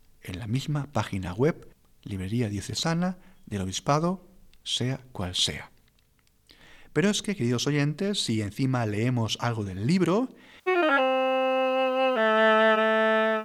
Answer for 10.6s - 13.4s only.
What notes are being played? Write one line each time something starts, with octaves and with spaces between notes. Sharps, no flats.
F#4
F4
D#4
C#4
C4
A3
A3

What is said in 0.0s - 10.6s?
en la misma página web, Librería Diocesana del Obispado, sea cual sea. Pero es que, queridos oyentes, si encima leemos algo del libro,